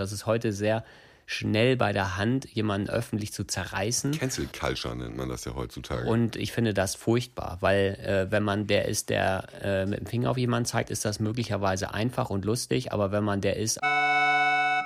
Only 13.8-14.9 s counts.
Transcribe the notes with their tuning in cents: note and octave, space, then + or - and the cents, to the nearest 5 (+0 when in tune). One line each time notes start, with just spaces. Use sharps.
D3 -25 F#5 +0 E6 -15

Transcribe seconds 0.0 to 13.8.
Das ist heute sehr schnell bei der Hand, jemanden öffentlich zu zerreißen. Cancel Culture nennt man das ja heutzutage. Und ich finde das furchtbar, weil äh, wenn man der ist, der äh, mit dem Finger auf jemanden zeigt, ist das möglicherweise einfach und lustig, aber wenn man der ist,